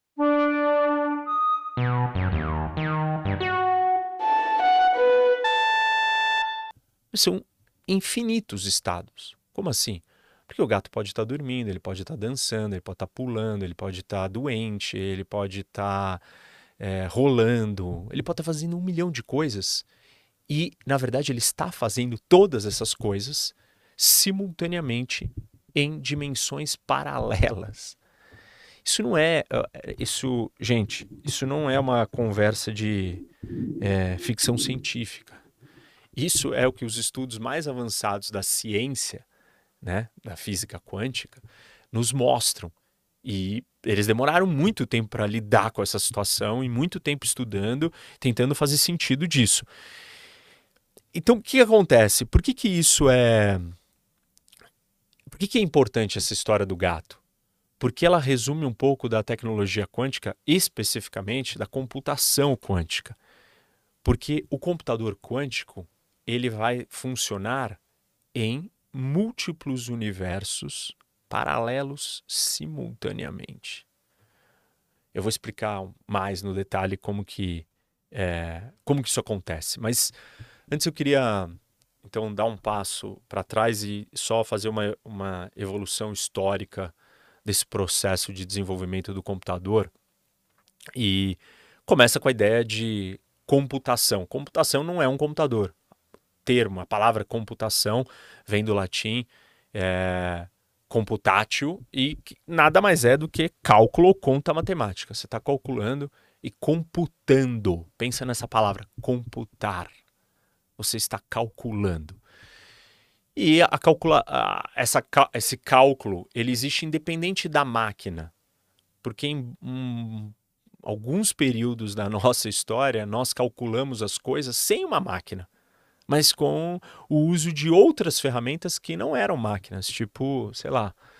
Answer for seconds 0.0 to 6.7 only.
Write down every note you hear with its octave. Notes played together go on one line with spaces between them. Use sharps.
D4
D#6
B2
F#2
D#2
D#3
G2
F#4
A5
F#5
B4
A5